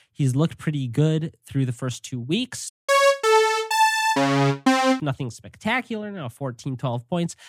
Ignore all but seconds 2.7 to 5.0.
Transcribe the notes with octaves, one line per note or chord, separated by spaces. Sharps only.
C#5
A4
A5
C#3
C4